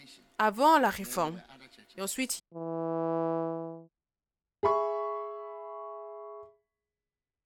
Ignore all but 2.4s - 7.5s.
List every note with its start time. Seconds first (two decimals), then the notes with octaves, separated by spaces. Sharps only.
2.55 E3
4.63 G#4 E5 B5 C#6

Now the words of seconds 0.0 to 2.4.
Avant la réforme. Et ensuite,